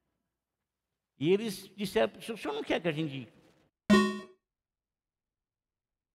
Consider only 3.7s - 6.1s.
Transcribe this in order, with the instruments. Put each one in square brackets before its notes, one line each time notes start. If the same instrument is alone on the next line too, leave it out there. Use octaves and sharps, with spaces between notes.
[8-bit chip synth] G#3 F#4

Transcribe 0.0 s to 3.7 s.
E eles disseram para o Senhor: o Senhor não quer que a gente